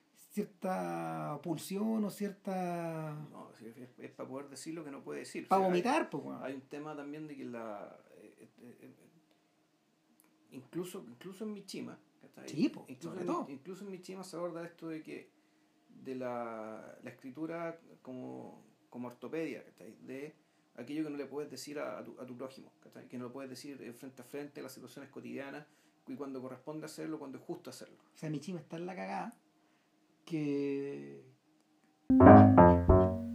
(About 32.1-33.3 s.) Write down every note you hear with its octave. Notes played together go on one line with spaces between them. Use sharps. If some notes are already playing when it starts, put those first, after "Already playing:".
Already playing: C4
F#2
G#1 G#2
F2
F#2 A#3